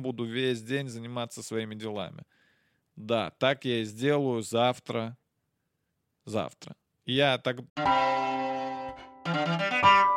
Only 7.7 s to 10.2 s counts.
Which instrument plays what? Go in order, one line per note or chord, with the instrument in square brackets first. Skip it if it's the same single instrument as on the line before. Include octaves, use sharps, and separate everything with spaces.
[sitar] D3
[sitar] C3 [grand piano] G5 B5
[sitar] E3
D3
E3
G3
B3
[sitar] G3 [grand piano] B5 D6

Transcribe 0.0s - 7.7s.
буду весь день заниматься своими делами. Да, так я и сделаю завтра. Завтра. Я так